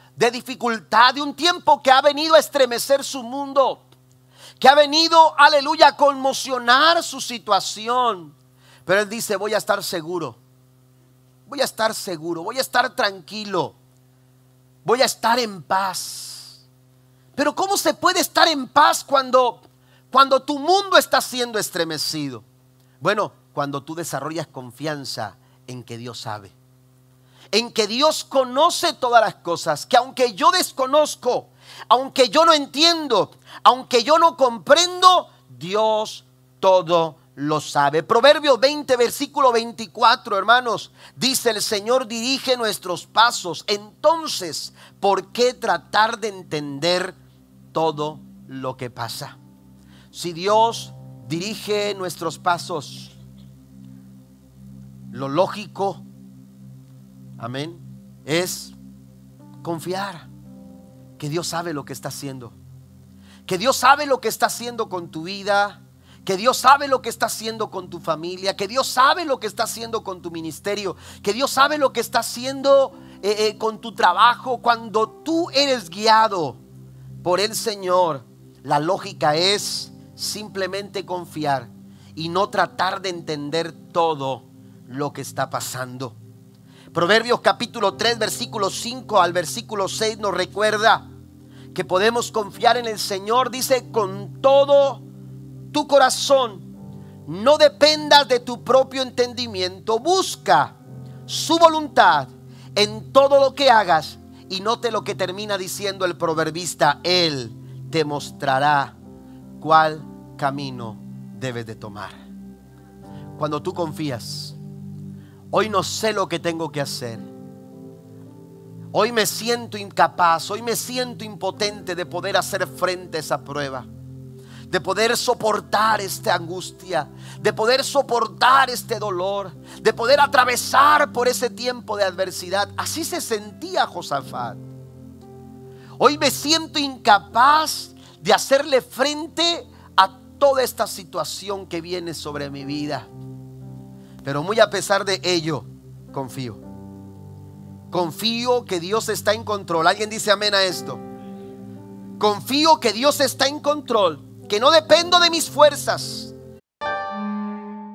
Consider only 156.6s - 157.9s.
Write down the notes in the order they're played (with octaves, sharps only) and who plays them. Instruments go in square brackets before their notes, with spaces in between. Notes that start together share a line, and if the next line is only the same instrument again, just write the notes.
[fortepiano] D5 G5 [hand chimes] A5
[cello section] G#3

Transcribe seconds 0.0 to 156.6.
de dificultad, de un tiempo que ha venido a estremecer su mundo que ha venido, aleluya, a conmocionar su situación. Pero él dice, voy a estar seguro, voy a estar seguro, voy a estar tranquilo, voy a estar en paz. Pero ¿cómo se puede estar en paz cuando, cuando tu mundo está siendo estremecido? Bueno, cuando tú desarrollas confianza en que Dios sabe, en que Dios conoce todas las cosas, que aunque yo desconozco, aunque yo no entiendo, aunque yo no comprendo, Dios todo lo sabe. Proverbio 20, versículo 24, hermanos, dice el Señor dirige nuestros pasos. Entonces, ¿por qué tratar de entender todo lo que pasa? Si Dios dirige nuestros pasos, lo lógico, amén, es confiar que Dios sabe lo que está haciendo. Que Dios sabe lo que está haciendo con tu vida. Que Dios sabe lo que está haciendo con tu familia. Que Dios sabe lo que está haciendo con tu ministerio. Que Dios sabe lo que está haciendo eh, eh, con tu trabajo. Cuando tú eres guiado por el Señor, la lógica es simplemente confiar y no tratar de entender todo lo que está pasando. Proverbios capítulo 3, versículo 5 al versículo 6 nos recuerda que podemos confiar en el Señor. Dice, con todo tu corazón, no dependas de tu propio entendimiento. Busca su voluntad en todo lo que hagas. Y note lo que termina diciendo el proverbista. Él te mostrará cuál camino debes de tomar. Cuando tú confías, Hoy no sé lo que tengo que hacer. Hoy me siento incapaz, hoy me siento impotente de poder hacer frente a esa prueba, de poder soportar esta angustia, de poder soportar este dolor, de poder atravesar por ese tiempo de adversidad. Así se sentía Josafat. Hoy me siento incapaz de hacerle frente toda esta situación que viene sobre mi vida. Pero muy a pesar de ello, confío. Confío que Dios está en control. ¿Alguien dice amén a esto? Confío que Dios está en control, que no dependo de mis fuerzas